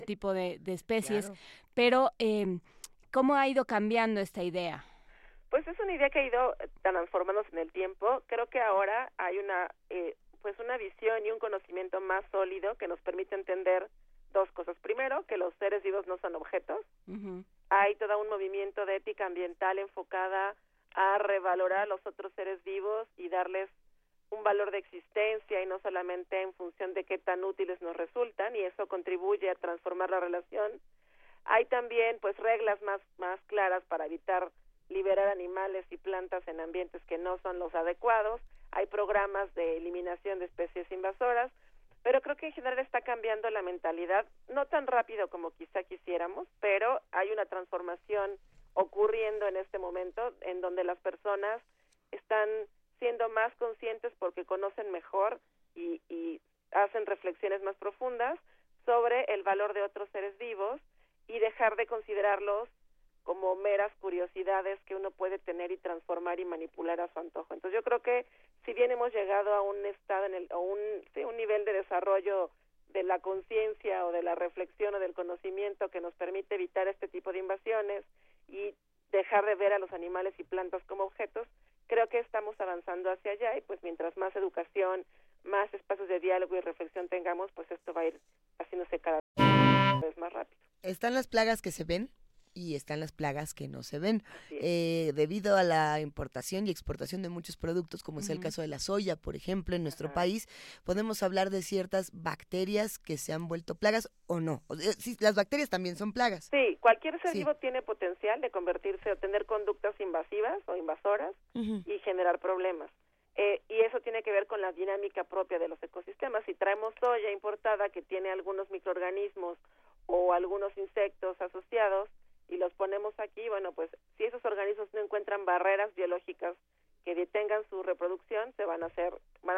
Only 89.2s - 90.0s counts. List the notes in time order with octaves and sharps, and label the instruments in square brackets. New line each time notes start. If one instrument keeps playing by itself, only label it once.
[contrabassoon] G#1 [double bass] C3 [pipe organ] G3 [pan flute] B5